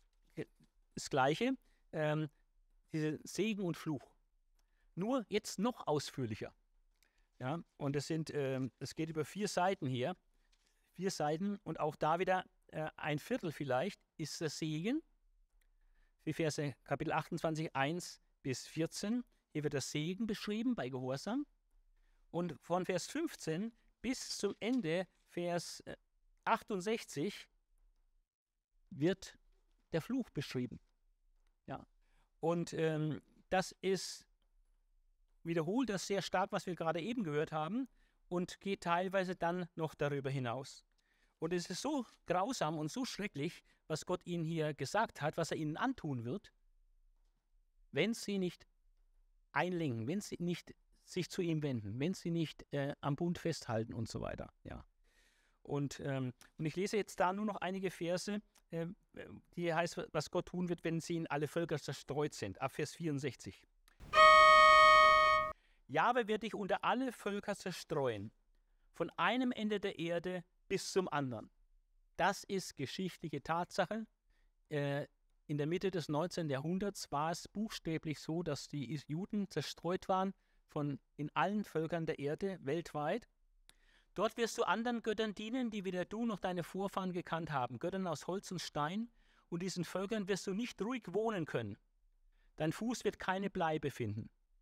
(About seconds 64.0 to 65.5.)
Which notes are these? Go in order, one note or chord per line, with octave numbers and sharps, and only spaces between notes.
D#5 C#6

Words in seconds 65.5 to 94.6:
Jahwe wird dich unter alle Völker zerstreuen, von einem Ende der Erde bis zum anderen. Das ist geschichtliche Tatsache. Äh, in der Mitte des 19. Jahrhunderts war es buchstäblich so, dass die Juden zerstreut waren von in allen Völkern der Erde weltweit. Dort wirst du anderen Göttern dienen, die weder du noch deine Vorfahren gekannt haben, Göttern aus Holz und Stein, und diesen Völkern wirst du nicht ruhig wohnen können. Dein Fuß wird keine Bleibe finden.